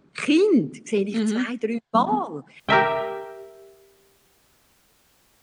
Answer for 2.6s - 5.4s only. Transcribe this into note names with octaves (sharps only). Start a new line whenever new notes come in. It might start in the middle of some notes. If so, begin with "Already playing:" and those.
G4 A#4 E5 G5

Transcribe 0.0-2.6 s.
Kind sehe ich mhm. zwei, drei Mal.